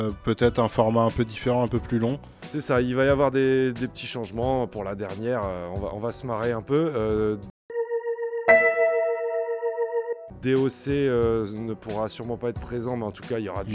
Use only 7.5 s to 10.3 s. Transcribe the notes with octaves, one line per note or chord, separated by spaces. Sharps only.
A#4
E5 B6